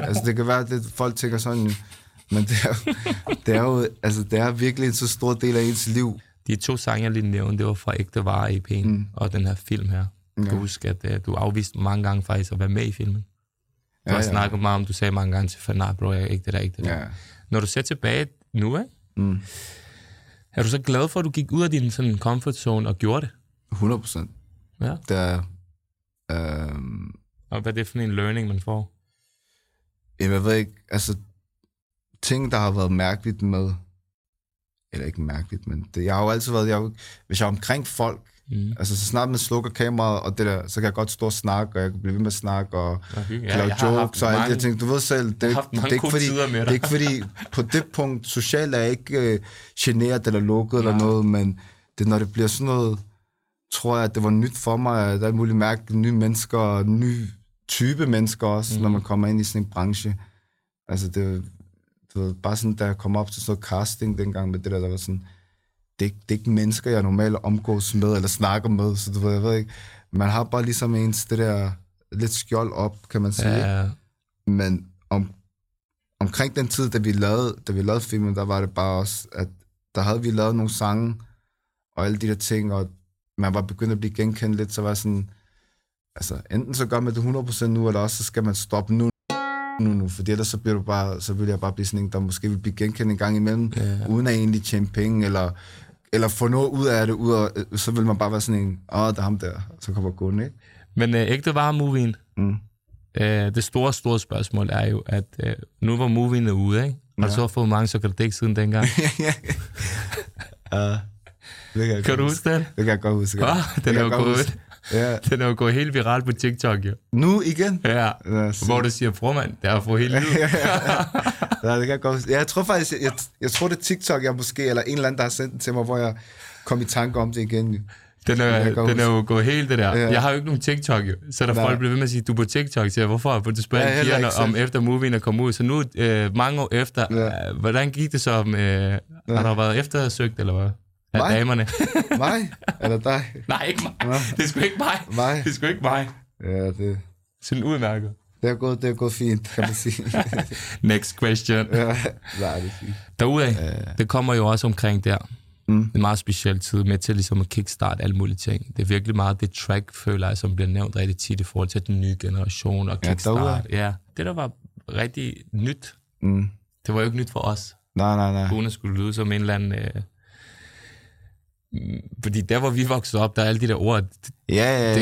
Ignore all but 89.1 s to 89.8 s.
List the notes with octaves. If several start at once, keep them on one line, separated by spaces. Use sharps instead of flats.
C#4